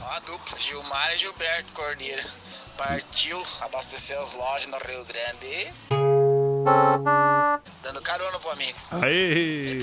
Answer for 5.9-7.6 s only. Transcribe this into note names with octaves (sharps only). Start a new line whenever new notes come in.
C#3 G#4
C4 C#4 A4
D4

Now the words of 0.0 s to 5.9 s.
Ó, a dupla, Gilmar e Gilberto Cordeira. Partiu abastecer as lojas no Rio Grande,